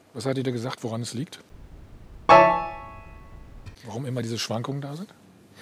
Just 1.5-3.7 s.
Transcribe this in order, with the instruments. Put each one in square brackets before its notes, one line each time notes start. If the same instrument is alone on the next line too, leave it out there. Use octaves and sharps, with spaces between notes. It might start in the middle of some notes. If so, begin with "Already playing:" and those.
[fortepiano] C#5 E5 G#5 A5 C#6